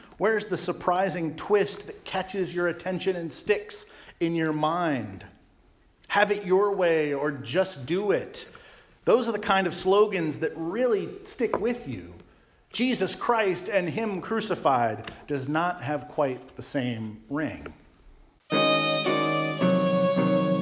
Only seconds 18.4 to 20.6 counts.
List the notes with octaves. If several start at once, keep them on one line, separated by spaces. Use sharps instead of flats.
D#3 G#3 C#4 F#4 D#5
D#3 G#3 C#4 F#4 D5
F2 C3 D#3 F#3 C#5
F2 C3 D#3 F#3